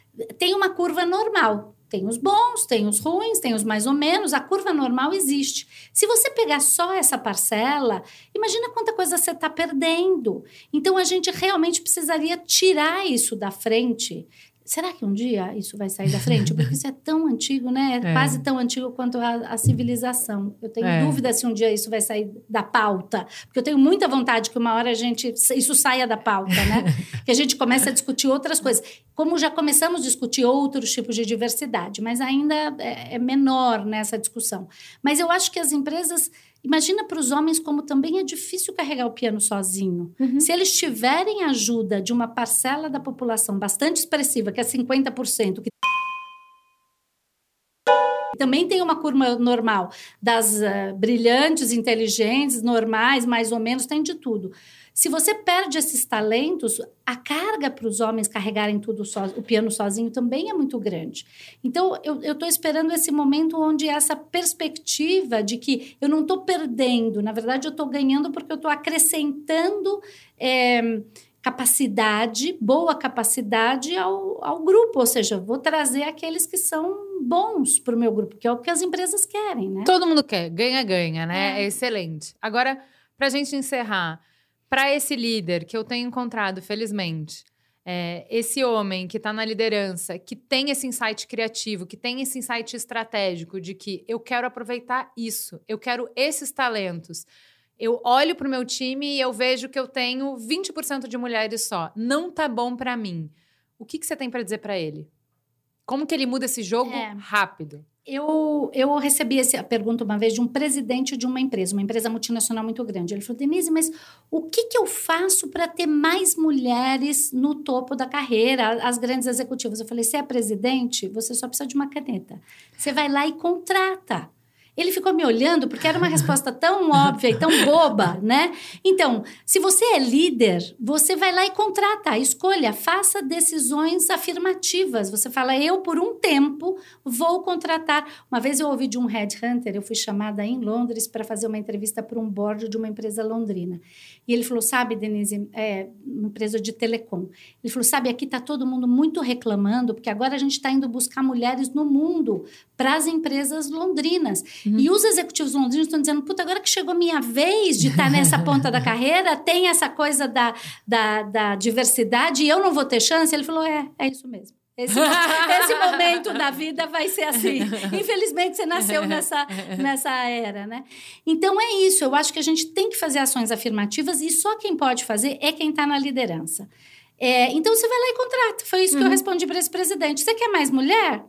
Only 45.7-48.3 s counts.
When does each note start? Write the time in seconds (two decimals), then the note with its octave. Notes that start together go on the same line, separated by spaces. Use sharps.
45.83 C6 D#7
47.87 B4 C5 D5 G#5 B5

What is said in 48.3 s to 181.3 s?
também tem uma curva normal das uh, brilhantes, inteligentes, normais, mais ou menos, tem de tudo. Se você perde esses talentos, a carga para os homens carregarem tudo so, o piano sozinho também é muito grande. Então, eu estou esperando esse momento onde essa perspectiva de que eu não estou perdendo, na verdade, eu estou ganhando porque eu estou acrescentando. É, capacidade, boa capacidade ao, ao grupo, ou seja, vou trazer aqueles que são bons para o meu grupo, que é o que as empresas querem, né? Todo mundo quer, ganha-ganha, né? É. É, excelente. Agora, para a gente encerrar, para esse líder que eu tenho encontrado, felizmente, é, esse homem que está na liderança, que tem esse insight criativo, que tem esse insight estratégico de que eu quero aproveitar isso, eu quero esses talentos. Eu olho para o meu time e eu vejo que eu tenho 20% de mulheres só. Não tá bom para mim. O que, que você tem para dizer para ele? Como que ele muda esse jogo É. rápido? Eu, eu recebi essa pergunta uma vez de um presidente de uma empresa, uma empresa multinacional muito grande. Ele falou, Denise, mas o que, que eu faço para ter mais mulheres no topo da carreira, as grandes executivas? Eu falei, você é presidente, você só precisa de uma caneta. Você vai lá e contrata. Ele ficou me olhando porque era uma resposta tão óbvia e tão boba, né? Então, se você é líder, você vai lá e contrata, escolha, faça decisões afirmativas. Você fala, eu por um tempo vou contratar. Uma vez eu ouvi de um headhunter, eu fui chamada em Londres para fazer uma entrevista para um board de uma empresa londrina. E ele falou, sabe, Denise, é uma empresa de telecom. Ele falou, sabe, aqui está todo mundo muito reclamando porque agora a gente está indo buscar mulheres no mundo para as empresas londrinas. Uhum. E os executivos londrinos estão dizendo: puta, agora que chegou minha vez de estar tá nessa ponta da carreira, tem essa coisa da, da, da diversidade e eu não vou ter chance. Ele falou: é, é isso mesmo. Esse, esse, momento da vida vai ser assim. Infelizmente, você nasceu nessa, nessa era, né? Então, é isso. Eu acho que a gente tem que fazer ações afirmativas e só quem pode fazer é quem está na liderança. É, então você vai lá e contrata. Foi isso que eu uhum. respondi para esse presidente. Você quer mais mulher?